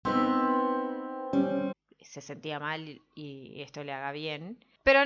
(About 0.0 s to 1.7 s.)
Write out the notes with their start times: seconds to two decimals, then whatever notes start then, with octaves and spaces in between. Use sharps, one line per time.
0.05 B3 C4 D#4 B4
1.33 G3 C#4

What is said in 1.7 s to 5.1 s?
se sentía mal y esto le haga bien. Pero